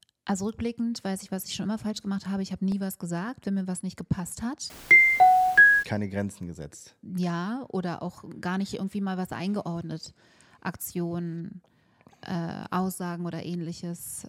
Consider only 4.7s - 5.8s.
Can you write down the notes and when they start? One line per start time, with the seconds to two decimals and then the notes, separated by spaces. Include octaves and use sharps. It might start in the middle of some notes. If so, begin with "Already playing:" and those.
4.91 C7
5.20 F#5
5.58 G#6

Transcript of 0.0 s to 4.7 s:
Also rückblickend weiß ich, was ich schon immer falsch gemacht habe. Ich habe nie was gesagt, wenn mir was nicht gepasst hat.